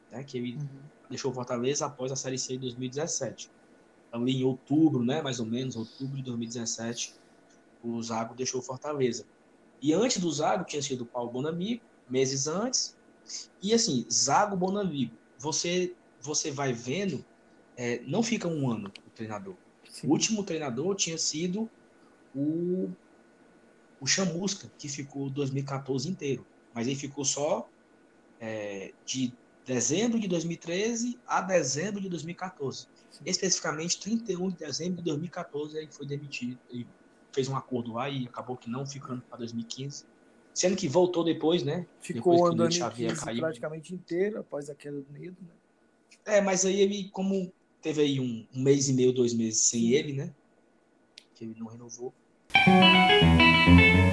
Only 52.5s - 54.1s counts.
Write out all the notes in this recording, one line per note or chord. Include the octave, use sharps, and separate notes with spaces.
G5
F#3
E4
F#5
G#4
E2
E4
E4
F2
A4
F#2